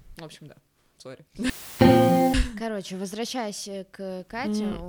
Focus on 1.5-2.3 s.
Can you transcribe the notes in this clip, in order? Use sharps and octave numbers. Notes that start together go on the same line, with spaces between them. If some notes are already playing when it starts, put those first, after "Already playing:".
A#2 F3 C4